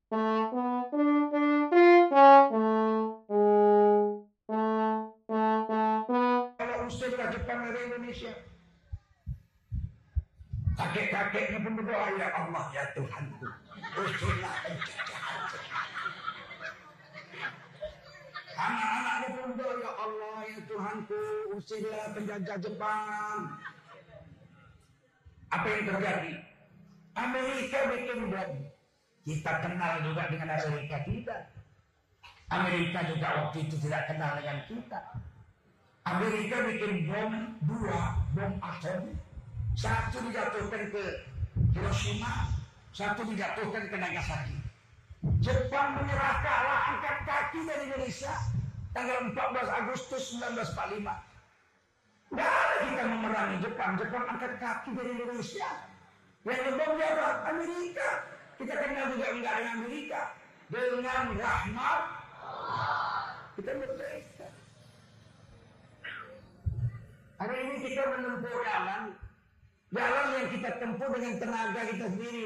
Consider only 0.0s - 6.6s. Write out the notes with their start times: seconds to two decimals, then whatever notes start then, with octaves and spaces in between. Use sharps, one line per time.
0.12 A3
0.52 B3
0.92 D4
1.32 D4
1.72 F4
2.12 C#4
2.51 A3
3.31 G#3
4.50 A3
5.30 A3
5.69 A3
6.09 B3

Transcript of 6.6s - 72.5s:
Allah, usirlah Jepang dari Indonesia. Kakek-kakeknya pun berdoa, ya Allah, ya Tuhanku, usirlah Anak-anaknya pun berdoa, ya Allah, ya Tuhanku, usirlah penjajah Jepang. Apa yang terjadi? Amerika bikin bom. Kita kenal juga dengan Amerika kita. Amerika juga waktu itu tidak kenal dengan kita. Amerika bikin bom dua, bom atom. Satu dijatuhkan ke Hiroshima, satu dijatuhkan ke Nagasaki. Jepang menyerah kalah angkat kaki dari Indonesia tanggal 14 Agustus 1945. Ada kita memerangi Jepang. Jepang angkat kaki dari Indonesia. Yang lebih jawab Amerika. Kita kenal juga enggak dengan Amerika. Dengan rahmat kita merdeka. Hari ini kita menempuh jalan. Jalan yang kita tempuh dengan tenaga kita sendiri.